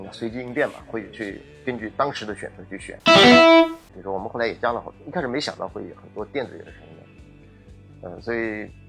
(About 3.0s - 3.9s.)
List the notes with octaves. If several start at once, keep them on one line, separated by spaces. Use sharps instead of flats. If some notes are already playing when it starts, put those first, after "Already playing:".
E4
G3
B3
E4